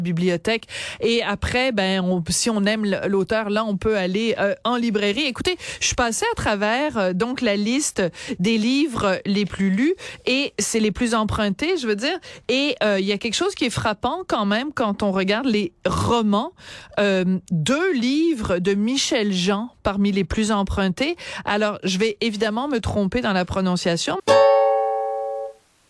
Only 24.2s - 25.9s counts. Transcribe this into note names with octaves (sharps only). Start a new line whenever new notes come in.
A4 C#5 G5 G#5 A#5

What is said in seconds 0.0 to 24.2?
bibliothèque et après, ben, on, si on aime l'auteur, là, on peut aller euh, en librairie. Écoutez, je passée à travers euh, donc la liste des livres les plus lus et c'est les plus empruntés, je veux dire. Et euh, il y a quelque chose qui est frappant quand même quand on regarde les romans. Euh, deux livres de Michel Jean parmi les plus empruntés. Alors, je vais évidemment me tromper dans la prononciation,